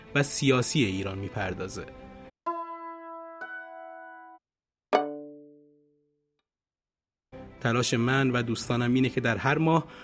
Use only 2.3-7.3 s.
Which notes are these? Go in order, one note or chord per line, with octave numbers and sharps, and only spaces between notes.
E4
F#5
D3 F#5